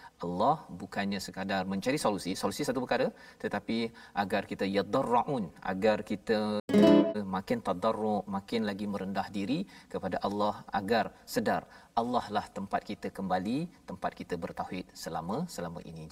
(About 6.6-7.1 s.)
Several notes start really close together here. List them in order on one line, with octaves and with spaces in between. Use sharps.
C#4 G#3 F3 E4 D4